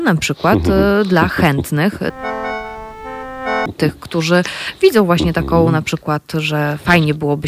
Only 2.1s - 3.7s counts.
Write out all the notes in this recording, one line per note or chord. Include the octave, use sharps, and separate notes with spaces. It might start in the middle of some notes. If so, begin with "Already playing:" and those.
Already playing: C4
A3 F#5
F#5
A4
C4
A3 F#5